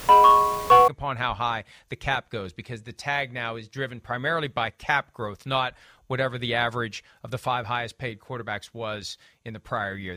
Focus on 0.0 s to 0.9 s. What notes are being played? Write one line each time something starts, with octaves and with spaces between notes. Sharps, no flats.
G#4 D#5 F#5 B5
C#6
B4 F#5 C#6